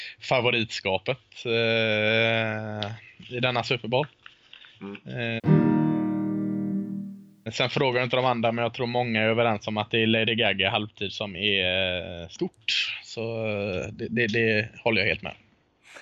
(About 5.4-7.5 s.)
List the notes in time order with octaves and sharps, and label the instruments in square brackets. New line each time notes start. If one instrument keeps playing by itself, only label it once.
[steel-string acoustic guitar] A#2 D#3 G3